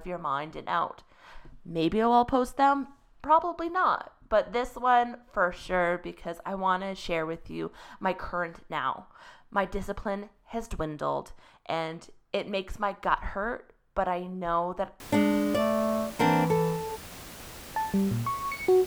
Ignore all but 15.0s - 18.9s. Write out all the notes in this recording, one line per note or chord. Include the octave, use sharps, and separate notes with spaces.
G#3 D4
A3 D5
E3 A#3 C4 D4
A4
A5
G3
A#2
C#6
C#7
F#4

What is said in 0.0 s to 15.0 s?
your mind and out. Maybe I'll post them, probably not. But this one for sure because I want to share with you my current now. My discipline has dwindled and it makes my gut hurt, but I know that